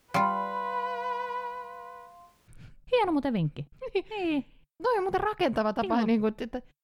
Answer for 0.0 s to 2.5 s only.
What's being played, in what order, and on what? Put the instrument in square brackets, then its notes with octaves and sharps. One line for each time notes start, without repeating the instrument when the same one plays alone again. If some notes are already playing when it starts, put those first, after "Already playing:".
[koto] G3 F4 [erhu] B4 [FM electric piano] F5 C6 [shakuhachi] B5